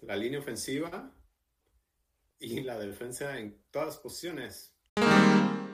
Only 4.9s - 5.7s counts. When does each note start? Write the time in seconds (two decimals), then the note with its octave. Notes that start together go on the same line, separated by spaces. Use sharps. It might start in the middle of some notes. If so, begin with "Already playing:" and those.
4.97 G#3
5.02 A#3
5.06 D#3
5.11 G3
5.16 C4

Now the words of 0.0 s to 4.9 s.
La línea ofensiva y la defensa en todas las posiciones.